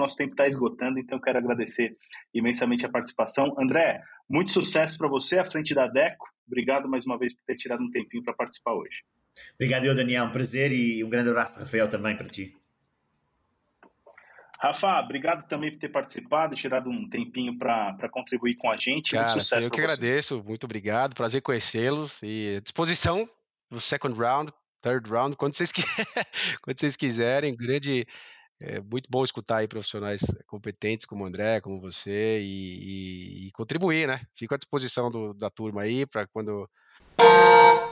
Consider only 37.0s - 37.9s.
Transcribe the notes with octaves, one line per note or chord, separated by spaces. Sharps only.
A#4 F5 A5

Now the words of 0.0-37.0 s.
nosso tempo está esgotando, então quero agradecer imensamente a participação. André, muito sucesso para você à frente da DECO. Obrigado mais uma vez por ter tirado um tempinho para participar hoje. Obrigado, eu, Daniel. Um prazer e um grande abraço, Rafael, também para ti. Rafa, obrigado também por ter participado e tirado um tempinho para contribuir com a gente. Cara, Muito sucesso. Eu que agradeço, muito obrigado, prazer conhecê-los e disposição no second round, third round, quando vocês, quando vocês quiserem. Grande, é muito bom escutar aí profissionais competentes como o André, como você e, e, e contribuir, né? Fico à disposição do, da turma aí para quando